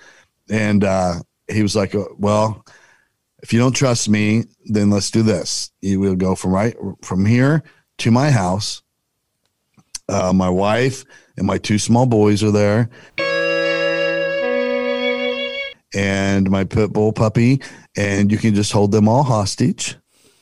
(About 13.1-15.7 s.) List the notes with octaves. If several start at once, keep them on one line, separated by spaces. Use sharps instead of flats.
E3 C#5
B3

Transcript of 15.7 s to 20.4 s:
and my pit bull puppy, and you can just hold them all hostage.